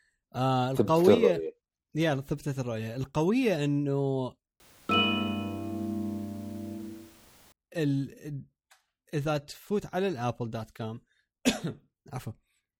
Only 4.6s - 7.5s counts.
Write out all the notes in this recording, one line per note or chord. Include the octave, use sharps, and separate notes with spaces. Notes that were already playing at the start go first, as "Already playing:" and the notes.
G2 G#3 A#3 B3 E4 E6 D#7 F#7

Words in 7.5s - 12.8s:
ال... إذا تفوت على الـ Apple dot com عفوا